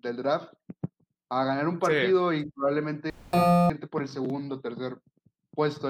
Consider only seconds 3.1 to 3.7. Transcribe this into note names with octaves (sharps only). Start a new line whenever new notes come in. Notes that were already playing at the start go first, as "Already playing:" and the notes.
F3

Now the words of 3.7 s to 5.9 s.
irte por el segundo, tercer puesto